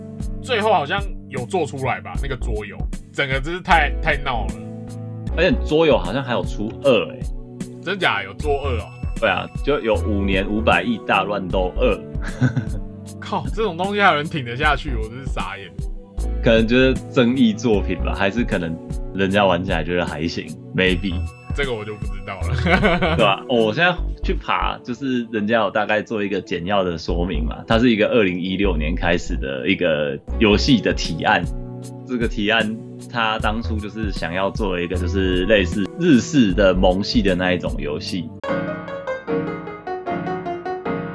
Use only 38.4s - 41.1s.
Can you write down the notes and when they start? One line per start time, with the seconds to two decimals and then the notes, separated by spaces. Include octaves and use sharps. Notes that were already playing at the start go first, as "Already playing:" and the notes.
38.44 C#5
38.48 A#1 G#2 D#3 A#3 C#4 C5
38.68 D#5
38.88 C#5
39.07 C5
39.27 A#1 G#2 D#3 A#3 C#4 A#4
39.47 G#4
39.67 G#4
39.87 F#4
40.06 A#1 G#2 D#3 A#3 C#4 F4
40.26 F#4
40.46 F4
40.65 F#4
40.85 A#1 G#2 D#3 A#3 C#4 G#4